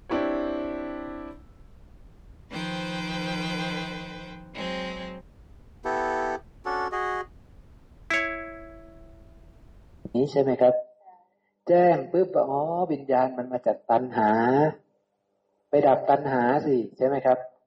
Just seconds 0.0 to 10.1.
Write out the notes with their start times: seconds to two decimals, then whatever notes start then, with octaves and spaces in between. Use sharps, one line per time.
0.09 C4 D4 E4 G4 C#5
2.50 D#3 F3 B4 C5 G5
4.54 F#3 G#3 C4
5.85 B3 E4 G4 A4
6.65 C#4 D4 F#4 A4
6.92 F#4 G#4 D#5
8.10 E4 C#5